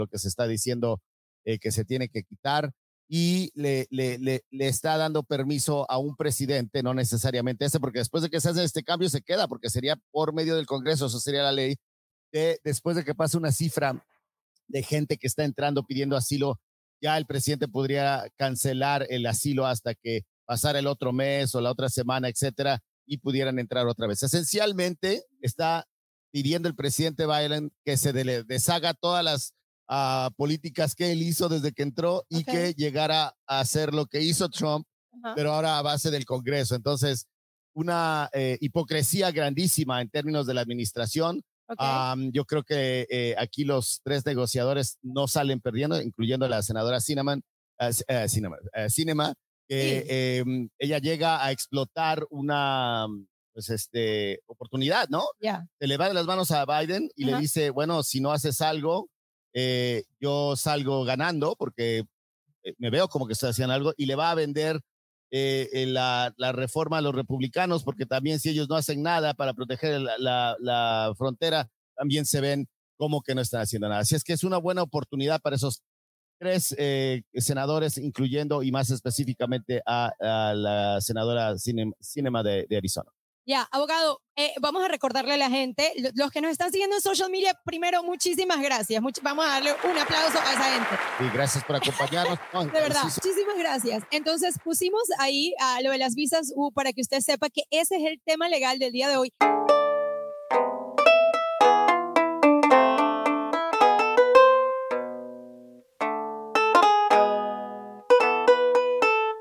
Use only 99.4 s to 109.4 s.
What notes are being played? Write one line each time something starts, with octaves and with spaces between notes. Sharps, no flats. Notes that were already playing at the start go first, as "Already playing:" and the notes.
D3 A3 G#4
D5
C3 G#3 B3
D5
E5
E5
E3 B3 G#4
F4
E4
D4
D4
C3 F3 A3 C4
D4
D4
E4
A4
B2 B3 G#4
A4
B4
C5
B2 B3
D3 A3
A4
F4
G#4
B2 G#3 B3 G#4
B4
E3 B3 A4
B4
B4
A4